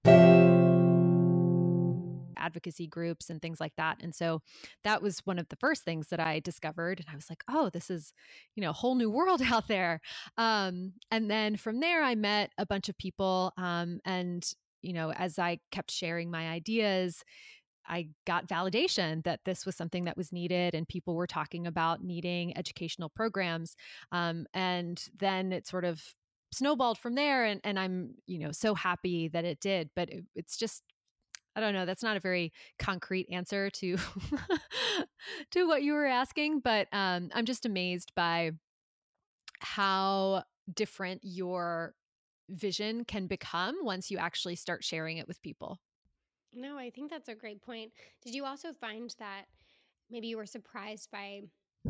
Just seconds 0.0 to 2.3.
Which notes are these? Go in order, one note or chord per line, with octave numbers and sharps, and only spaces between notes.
C3 F3 G4 C#5 E5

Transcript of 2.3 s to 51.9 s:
advocacy groups and things like that. And so that was one of the first things that I discovered. And I was like, oh, this is, you know, a whole new world out there. Um, and then from there, I met a bunch of people. Um, and, you know, as I kept sharing my ideas, I got validation that this was something that was needed, and people were talking about needing educational programs. Um, and then it sort of snowballed from there and and I'm you know so happy that it did but it, it's just I don't know that's not a very concrete answer to to what you were asking but um I'm just amazed by how different your vision can become once you actually start sharing it with people. No, I think that's a great point. Did you also find that maybe you were surprised by